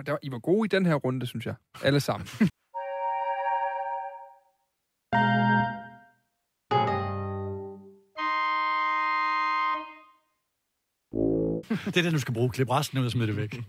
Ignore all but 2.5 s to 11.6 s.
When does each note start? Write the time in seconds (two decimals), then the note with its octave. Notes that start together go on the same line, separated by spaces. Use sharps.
2.74 C#5 G5 A#5
5.13 B2 G#3 F5 A#5 G6
6.71 A2 C3 F#3 G#4
6.87 G2 D#5
8.17 D#4 C6
11.13 A1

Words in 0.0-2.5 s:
Der var, I var gode i den her runde, synes jeg. Alle sammen.